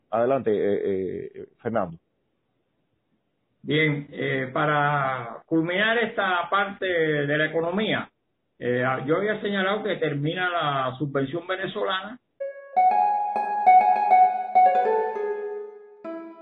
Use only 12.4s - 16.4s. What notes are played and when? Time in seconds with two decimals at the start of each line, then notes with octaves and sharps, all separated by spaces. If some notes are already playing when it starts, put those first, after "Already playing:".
Already playing: C#5
12.76 F#5
12.91 G#5
13.36 G#5
13.66 F#5
13.81 G#5
13.96 G#5
14.11 F#5
14.55 F#5
14.66 C#5
14.75 B4
14.85 A4
15.15 G#4
16.04 E4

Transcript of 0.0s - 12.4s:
Adelante, Fernando. Bien, para culminar esta parte de la economía, Eh, yo había señalado que termina la subvención venezolana.